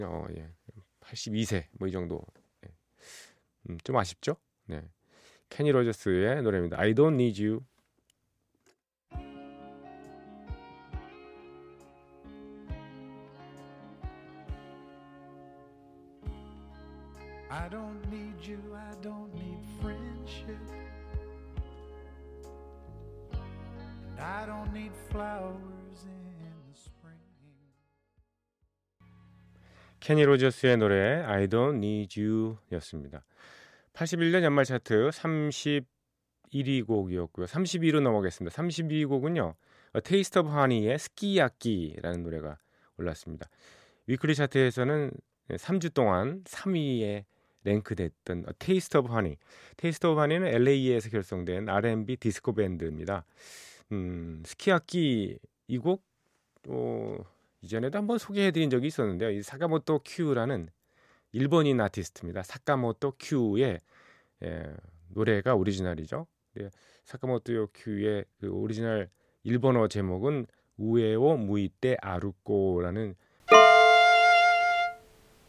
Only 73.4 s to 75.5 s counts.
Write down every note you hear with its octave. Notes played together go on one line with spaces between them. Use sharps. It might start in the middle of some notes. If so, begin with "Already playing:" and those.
A4 E5 F5 C6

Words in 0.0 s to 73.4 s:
어, 예. 82세 뭐 이 정도. 예. 음, 좀 아쉽죠? 네. 케니 로저스의 노래입니다. I don't need you. 케니 로저스의 노래 I don't need you 였습니다. 81년 연말 차트 31위 곡이었고요. 32위로 넘어가겠습니다. 32위 곡은요. 테이스트 오브 하니의 스키야키라는 노래가 올랐습니다. weekly 차트에서는 3주 동안 3위에 랭크됐던 테이스트 오브 하니. 테이스트 오브 하니는 LA에서 결성된 R&B 디스코 밴드입니다. 음, 스키야키 이 곡, 어, 이전에도 한번 소개해드린 적이 있었는데요. 이 사카모토 큐라는 일본인 아티스트입니다. 사카모토 큐의 예, 노래가 오리지널이죠. 예, 사카모토 큐의 그 오리지널 일본어 제목은 우에오 무이떼 아루꼬라는